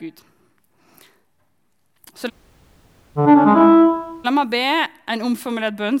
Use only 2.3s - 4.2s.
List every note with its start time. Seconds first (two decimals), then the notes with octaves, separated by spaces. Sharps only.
3.17 D3
3.26 D4
3.36 C#4
3.45 G#3
3.55 E4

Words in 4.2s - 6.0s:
la meg be en omformulert bønn